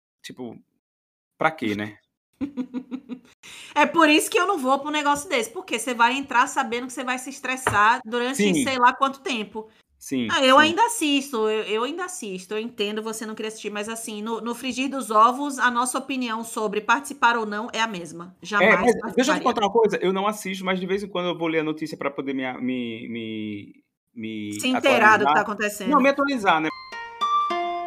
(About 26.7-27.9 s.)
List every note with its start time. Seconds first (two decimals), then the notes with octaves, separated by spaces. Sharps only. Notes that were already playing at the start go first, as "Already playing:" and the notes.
Already playing: C6
26.92 A#4
27.21 D6
27.50 F4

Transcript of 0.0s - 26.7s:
tipo, pra quê, né? É por isso que eu não vou pra um negócio desse. Porque você vai entrar sabendo que você vai se estressar durante Sim. sei lá quanto tempo. Sim. Ah, eu sim. ainda assisto, eu, eu ainda assisto, eu entendo você não querer assistir, mas assim, no, no frigir dos ovos, a nossa opinião sobre participar ou não é a mesma. É, Jamais mas deixa eu te contar uma coisa, eu não assisto, mas de vez em quando eu vou ler a notícia para poder me, me, me, me Se inteirar do que tá atualizar. acontecendo. Não, me atualizar, né?